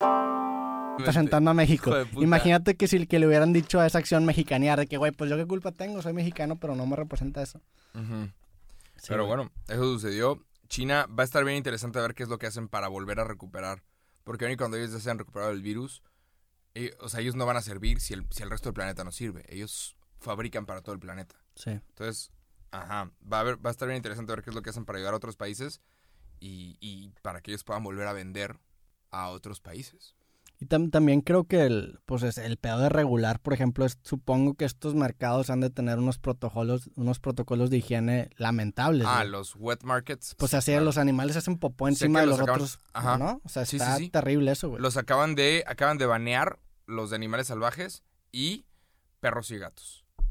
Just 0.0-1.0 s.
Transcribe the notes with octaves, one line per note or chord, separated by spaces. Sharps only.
G3 A3 C4 G4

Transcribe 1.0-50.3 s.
Representando a México. Imagínate que si que le hubieran dicho a esa acción mexicanear, de que, güey, pues yo qué culpa tengo, soy mexicano, pero no me representa eso. Sí, Pero güey. bueno, eso sucedió. China va a estar bien interesante ver qué es lo que hacen para volver a recuperar. Porque aun y cuando ellos ya se han recuperado el virus, eh, o sea, ellos no van a servir si el, si el resto del planeta no sirve. Ellos fabrican para todo el planeta. Sí. Entonces, ajá, va a, ver, va a estar bien interesante ver qué es lo que hacen para ayudar a otros países y, y para que ellos puedan volver a vender a otros países. Y tam- también creo que el, pues es el pedo de regular, por ejemplo, es- supongo que estos mercados han de tener unos protocolos, unos protocolos de higiene lamentables. Ah, los wet markets. Pues así claro. los animales hacen popó encima de los los acaban- otros, Ajá. ¿no? O sea, Sí, está sí, sí. terrible eso, güey. Los acaban de, acaban de banear los de animales salvajes y perros y gatos.